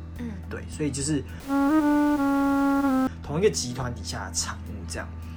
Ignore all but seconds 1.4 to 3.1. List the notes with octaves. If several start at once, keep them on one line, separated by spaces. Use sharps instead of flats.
C#4
D#4
D4
C#4
C#4
C4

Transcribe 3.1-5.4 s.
同一个集团底下的产物这样。